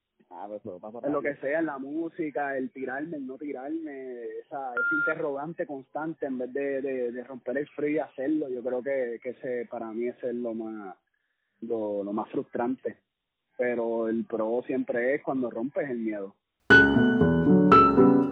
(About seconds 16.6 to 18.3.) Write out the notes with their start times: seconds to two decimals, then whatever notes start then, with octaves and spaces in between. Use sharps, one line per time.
16.70 C#2 F#6
16.96 B2 A3
17.21 E2
17.46 D3 F#3
17.71 C#2 E6
17.97 C#3 G3 B3